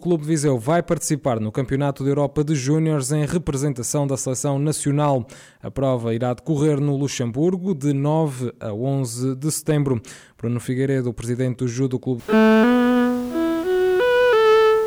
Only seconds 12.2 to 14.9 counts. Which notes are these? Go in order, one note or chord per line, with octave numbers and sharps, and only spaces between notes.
A3
B3
E4
F#4
B4
A4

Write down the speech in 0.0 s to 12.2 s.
Clube Viseu, vai participar no Campeonato da Europa de Júniores em representação da seleção nacional. A prova irá decorrer no Luxemburgo de 9 a 11 de setembro. Bruno Figueiredo, presidente do Judo Clube